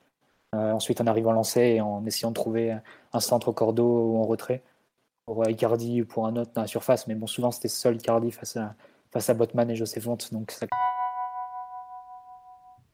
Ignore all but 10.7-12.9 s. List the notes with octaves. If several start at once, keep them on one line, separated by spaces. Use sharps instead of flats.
F#5 B5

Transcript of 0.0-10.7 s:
ensuite en arrivant lancé et en essayant de trouver un centre cordeau ou en retrait pour Icardi ou pour un autre dans la surface. Mais bon, souvent c'était seul Icardi face à, Botman et Joseph Vont, donc ça ne